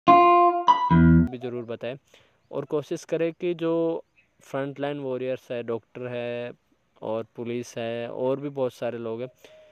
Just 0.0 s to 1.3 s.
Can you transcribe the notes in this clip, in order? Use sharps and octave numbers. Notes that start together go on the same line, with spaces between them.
F4
B5
E2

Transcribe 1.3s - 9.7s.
भी ज़रूर बताएँ। और कोशिश करें कि जो फ्रंट लाइन वॉरियर्स है डॉक्टर है और पुलिस है और भी बहुत सारे लोग हैं।